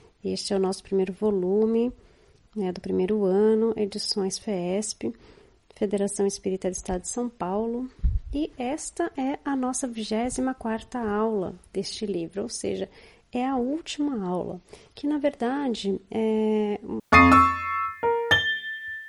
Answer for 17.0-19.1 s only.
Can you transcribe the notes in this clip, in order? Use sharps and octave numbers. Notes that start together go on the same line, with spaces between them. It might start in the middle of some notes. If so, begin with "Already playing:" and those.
F2 C#6 D#6 A6 C7 D#7
C#6 E6
A#4
A6 G7